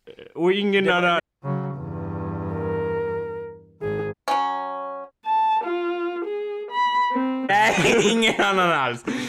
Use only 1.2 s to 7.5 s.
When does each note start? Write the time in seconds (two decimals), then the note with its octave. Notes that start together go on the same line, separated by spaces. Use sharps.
1.43 C#3 F#3
1.76 E2 G2
2.54 A#4
3.82 G#1 G#4
4.28 F#3 C#4
5.25 A5
5.64 F4
6.25 G#4
6.71 B5
7.12 C4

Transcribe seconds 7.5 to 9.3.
nej, ingen annan alls!